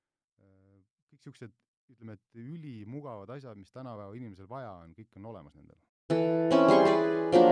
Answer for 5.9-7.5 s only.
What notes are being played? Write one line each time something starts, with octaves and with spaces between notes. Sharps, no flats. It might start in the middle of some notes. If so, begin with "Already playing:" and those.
E3 A4
C4 C#4 E4
G3 G#4 C6 C#6
G#4 B4 D5
F3 F#3 A#3 D4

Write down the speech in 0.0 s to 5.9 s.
kõik niisugused, ütleme, et ülimugavad asjad, mis tänapäeva inimesel vaja on, kõik on olemas nendel.